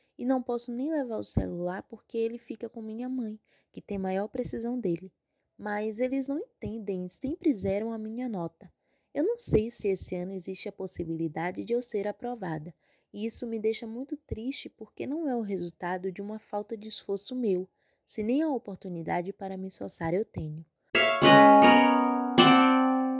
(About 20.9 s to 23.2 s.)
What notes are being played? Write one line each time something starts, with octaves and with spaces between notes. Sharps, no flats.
C#5 E5 F5
G#3 C#4 B4 D#5
B3 A#4 C#5
C4 D5 F#5 A5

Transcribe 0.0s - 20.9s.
e não posso nem levar o celular porque ele fica com minha mãe, que tem maior precisão dele. Mas eles não entendem e sempre zeram a minha nota. Eu não sei se esse ano existe a possibilidade de eu ser aprovada, e isso me deixa muito triste porque não é o resultado de uma falta de esforço meu, se nem a oportunidade para me esforçar eu tenho.